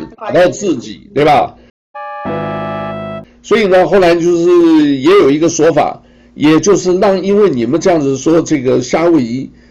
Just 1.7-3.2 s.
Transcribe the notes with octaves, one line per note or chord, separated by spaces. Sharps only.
D5 G#5
G#1 F4 B4 E5